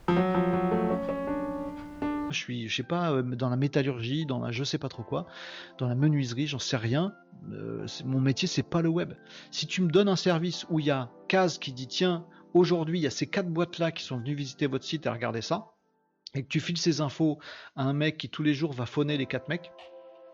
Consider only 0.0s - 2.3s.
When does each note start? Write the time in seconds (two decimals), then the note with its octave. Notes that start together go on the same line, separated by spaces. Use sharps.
0.08 F3
0.16 F#3
0.35 F3
0.53 F#3
0.71 A3
0.90 C#4
1.09 C#4
1.27 D4
2.02 D4